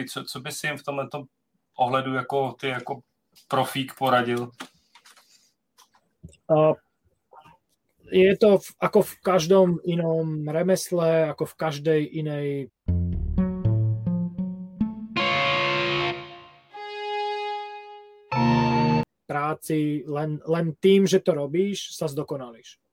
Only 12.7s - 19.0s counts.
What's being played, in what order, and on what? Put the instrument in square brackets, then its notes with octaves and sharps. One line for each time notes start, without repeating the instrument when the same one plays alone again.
[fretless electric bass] F2
D1
F#3
A2
F3
F#3
A3
[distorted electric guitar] F4 C#5
[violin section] G#4
[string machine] D#2 D#3 [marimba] C3 A#3 [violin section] F4 A#4 [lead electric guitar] A5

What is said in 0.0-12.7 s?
Co, co by si jim v tomto ohledu jako ty jako profík poradil? Uh, je to v, ako v každom inom remesle, ako v každej inej